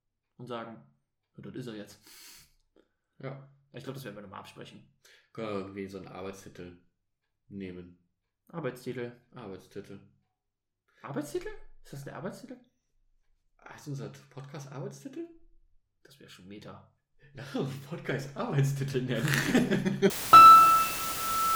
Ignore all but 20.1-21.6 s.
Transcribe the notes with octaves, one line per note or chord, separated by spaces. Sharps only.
E6